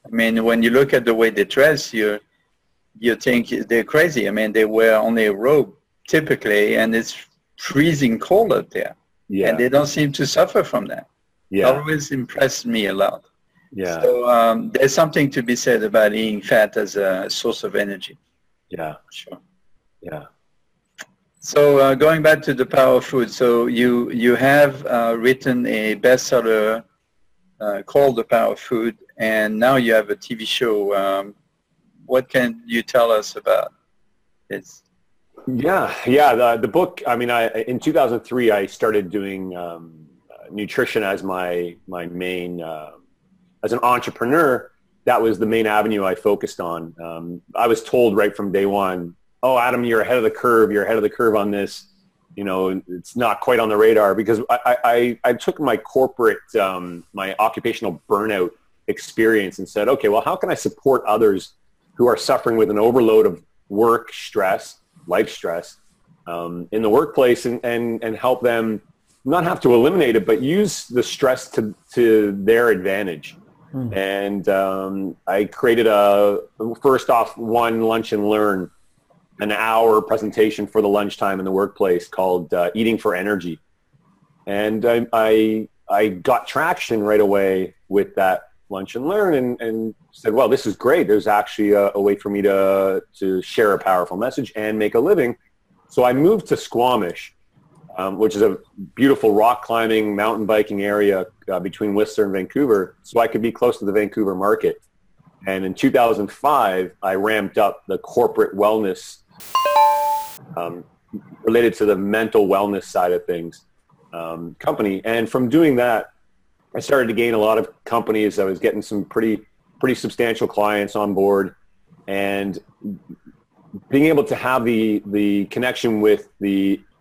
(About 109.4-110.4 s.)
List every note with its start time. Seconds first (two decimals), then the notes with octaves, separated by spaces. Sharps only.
109.55 C6
109.65 D5
109.76 A5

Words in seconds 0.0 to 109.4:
I mean, when you look at the way they dress, you you think they're crazy. I mean, they wear only a robe typically, and it's freezing cold out there. Yeah. And they don't seem to suffer from that. Yeah. Always impressed me a lot. Yeah. So um, there's something to be said about eating fat as a source of energy. Yeah, sure. Yeah. So uh, going back to the power of food, so you you have uh, written a bestseller uh, called The Power of Food, and now you have a TV show. Um, what can you tell us about this? Yeah, yeah. The, the book. I mean, I in 2003 I started doing um, nutrition as my my main uh, as an entrepreneur that was the main avenue I focused on. Um, I was told right from day one, oh, Adam, you're ahead of the curve. You're ahead of the curve on this. You know, it's not quite on the radar because I, I, I took my corporate, um, my occupational burnout experience and said, okay, well, how can I support others who are suffering with an overload of work stress, life stress um, in the workplace and, and, and help them not have to eliminate it, but use the stress to, to their advantage. Hmm. And um, I created a, first off, one lunch and learn, an hour presentation for the lunchtime in the workplace called uh, Eating for Energy. And I, I, I, got traction right away with that lunch and learn and, and said, well, this is great. There's actually a, a way for me to, to share a powerful message and make a living. So I moved to Squamish um, which is a beautiful rock climbing, mountain biking area uh, between Whistler and Vancouver, so I could be close to the Vancouver market. And in 2005, I ramped up the corporate wellness